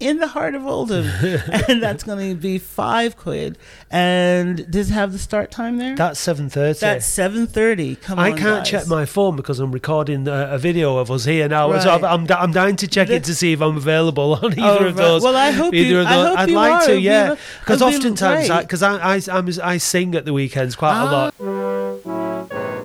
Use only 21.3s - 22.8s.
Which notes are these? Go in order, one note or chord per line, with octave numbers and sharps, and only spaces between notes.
G3 B4
A2 F#3 C#4 E4
A#1 G#2 C3 D#3 B4 C#5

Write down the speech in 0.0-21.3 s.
in the heart of Oldham, and that's going to be five quid. And does it have the start time there? That's seven thirty. That's seven thirty. Come I on, can't guys. check my phone because I'm recording a, a video of us here now. So Right. I'm, I'm, I'm dying to check it to see if I'm available on oh, either Oh, of right. those. Well, I hope either you- of I those. I'd you like are. to, yeah. Because oh, oftentimes, because I, I, I'm, I sing at the weekends quite a lot.